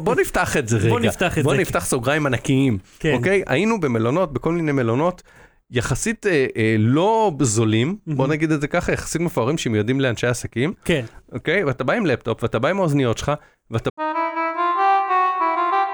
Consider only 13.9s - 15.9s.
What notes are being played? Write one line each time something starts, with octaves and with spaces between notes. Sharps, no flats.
D#4
E4
E4
F4
G4
F#4
E4
F4
G4